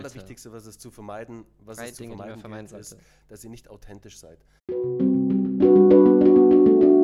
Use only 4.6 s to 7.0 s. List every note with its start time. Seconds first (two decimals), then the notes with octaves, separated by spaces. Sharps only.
4.69 F#4 B4
4.84 C3
5.00 G3 C4
5.14 C3
5.30 G3 C4
5.45 G3
5.60 D4 F#4 B4
5.76 G3
5.91 D4 F#4 B4
6.06 B3
6.21 D4 F#4
6.36 B3
6.51 D4 F#4
6.66 A3
6.81 D4 F#4